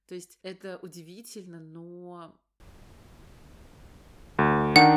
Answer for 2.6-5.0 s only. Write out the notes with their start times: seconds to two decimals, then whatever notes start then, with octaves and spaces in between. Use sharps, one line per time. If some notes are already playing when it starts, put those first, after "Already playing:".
4.39 D2
4.76 D#3 D4 D#4 F#5